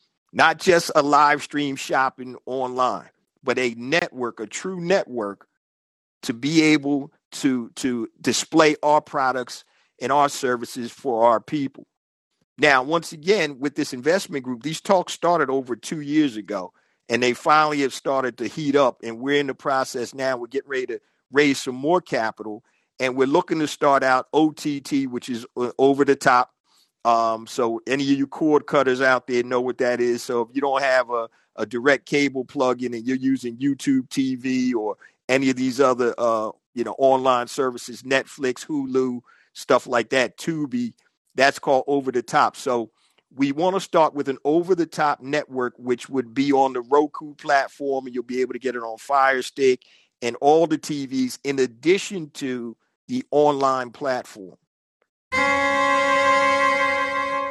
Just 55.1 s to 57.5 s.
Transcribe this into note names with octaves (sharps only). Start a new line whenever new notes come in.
C#4 C5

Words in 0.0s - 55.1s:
not just a live stream shopping online. but a network, a true network to be able to to display our products and our services for our people. Now, once again, with this investment group, these talks started over two years ago, and they finally have started to heat up. And we're in the process now. We're getting ready to raise some more capital, and we're looking to start out OTT, which is uh, over the top. Um, so any of you cord cutters out there know what that is. So if you don't have a, a direct cable plug-in and you're using YouTube TV or any of these other uh, you know online services, Netflix, Hulu, stuff like that, Tubi, that's called over the top. So we want to start with an over the top network, which would be on the Roku platform, and you'll be able to get it on Fire Stick and all the TVs, in addition to the online platform.